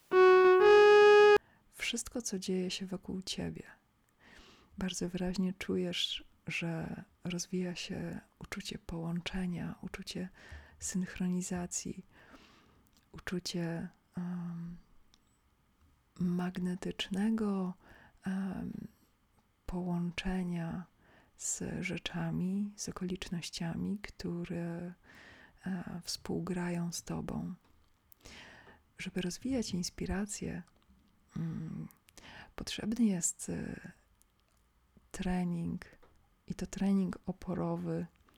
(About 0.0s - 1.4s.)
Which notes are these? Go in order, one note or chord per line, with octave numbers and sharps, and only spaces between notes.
F#4
G#4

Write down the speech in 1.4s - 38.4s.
wszystko, co dzieje się wokół ciebie. Bardzo wyraźnie czujesz, że rozwija się uczucie połączenia, uczucie synchronizacji, uczucie um, magnetycznego połączenia z rzeczami, z okolicznościami, które uh, współgrają z Tobą żeby rozwijać inspirację, mm, potrzebny jest e, trening i to trening oporowy